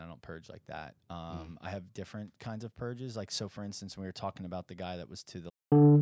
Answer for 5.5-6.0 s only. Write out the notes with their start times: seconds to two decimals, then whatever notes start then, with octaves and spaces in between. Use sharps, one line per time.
5.72 D3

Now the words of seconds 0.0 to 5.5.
I don't purge like that. Um, I have different kinds of purges. Like so, for instance, when we were talking about the guy that was to the